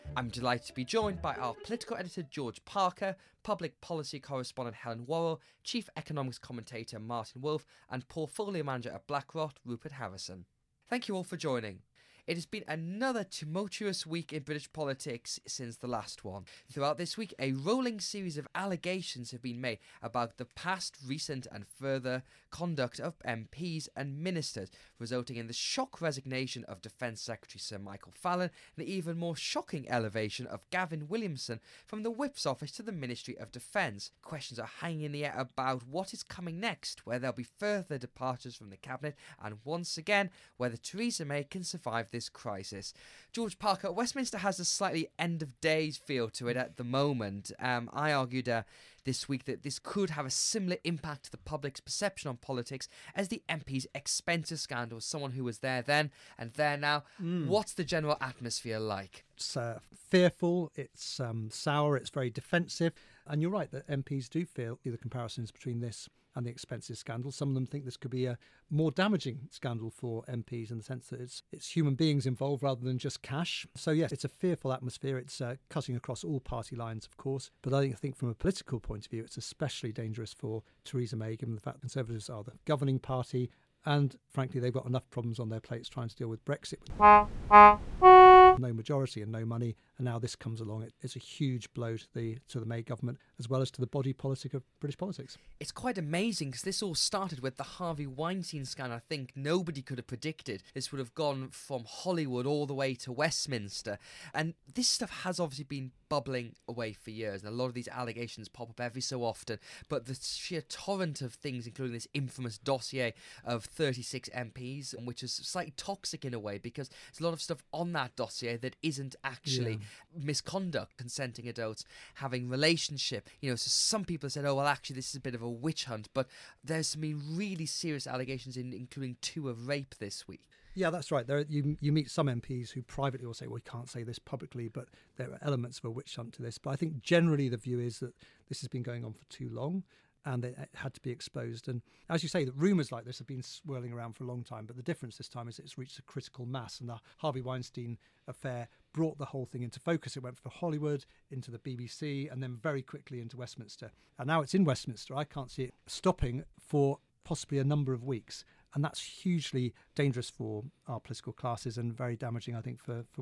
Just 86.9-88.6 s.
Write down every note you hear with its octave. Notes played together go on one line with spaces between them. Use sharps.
G#3
G#3
F#4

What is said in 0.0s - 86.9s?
I'm delighted to be joined by our political editor George Parker, public policy correspondent Helen Warrell, chief economics commentator Martin Wolf, and portfolio manager at BlackRock Rupert Harrison. Thank you all for joining. It has been another tumultuous week in British politics since the last one. Throughout this week, a rolling series of allegations have been made about the past, recent, and further conduct of MPs and ministers, resulting in the shock resignation of Defence Secretary Sir Michael Fallon and the even more shocking elevation of Gavin Williamson from the Whip's office to the Ministry of Defence. Questions are hanging in the air about what is coming next, where there'll be further departures from the Cabinet, and once again, whether Theresa May can survive this this crisis. George Parker, Westminster has a slightly end of days feel to it at the moment. Um, I argued uh, this week that this could have a similar impact to the public's perception on politics as the MP's expenses scandal. Someone who was there then and there now. Mm. What's the general atmosphere like? It's uh, fearful, it's um, sour, it's very defensive. And you're right that MPs do feel the comparisons between this and the expenses scandal. Some of them think this could be a more damaging scandal for MPs in the sense that it's it's human beings involved rather than just cash. So yes, it's a fearful atmosphere. It's uh, cutting across all party lines, of course. But I think, from a political point of view, it's especially dangerous for Theresa May, given the fact that Conservatives are the governing party and frankly, they've got enough problems on their plates trying to deal with Brexit with